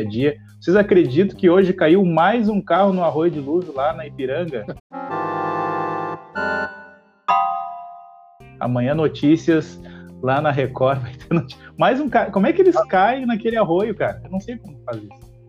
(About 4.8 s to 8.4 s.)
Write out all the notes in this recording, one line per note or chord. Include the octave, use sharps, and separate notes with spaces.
F3 C4 C#4
G#2 D#3 E3 F4 G4 A5
F2 G3 G#3 A5 F6 F#6
F5 G5 B5 C6 D#6